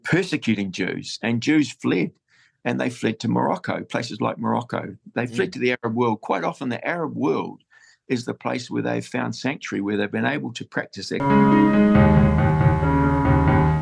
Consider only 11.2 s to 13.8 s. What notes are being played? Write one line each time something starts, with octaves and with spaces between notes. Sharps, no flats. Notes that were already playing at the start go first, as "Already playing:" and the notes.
Already playing: C#3
G#3
D#4
G#3
D#2
D#2
D#2
D#2
C#3
C#3
D#2
D#2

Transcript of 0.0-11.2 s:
persecuting Jews, and Jews fled, and they fled to Morocco, places like Morocco. They fled mm. to the Arab world. Quite often, the Arab world is the place where they've found sanctuary, where they've been able to practice their